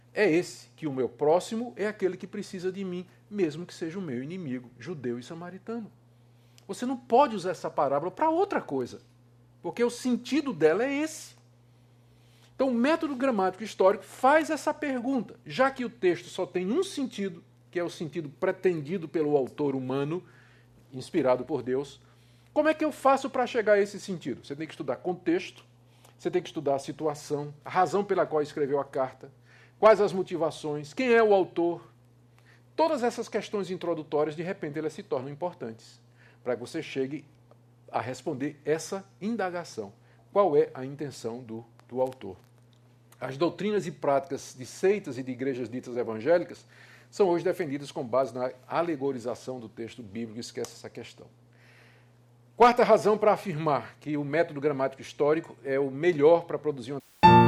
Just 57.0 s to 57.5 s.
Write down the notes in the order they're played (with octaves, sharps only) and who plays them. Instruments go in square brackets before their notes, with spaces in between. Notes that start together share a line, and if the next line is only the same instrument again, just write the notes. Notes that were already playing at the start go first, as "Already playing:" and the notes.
[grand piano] A#2 F3 A5